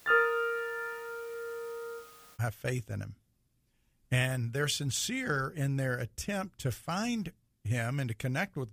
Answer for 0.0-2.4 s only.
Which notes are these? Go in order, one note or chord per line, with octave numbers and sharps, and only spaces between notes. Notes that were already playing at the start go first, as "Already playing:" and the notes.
A#4 D#6 F6 A6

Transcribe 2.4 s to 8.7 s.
have faith in him. And they're sincere in their attempt to find him and to connect with